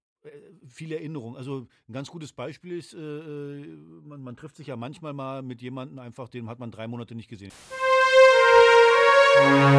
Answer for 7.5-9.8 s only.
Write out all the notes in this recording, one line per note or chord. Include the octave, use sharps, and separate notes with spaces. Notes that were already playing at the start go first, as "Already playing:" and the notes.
C5
A#4
C#5
C#3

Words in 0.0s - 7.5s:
äh, viel Erinnerung. Also ein ganz gutes Beispiel ist, äh, äh, man, man trifft sich ja manchmal mal mit jemandem einfach, den hat man drei Monate nicht gesehen.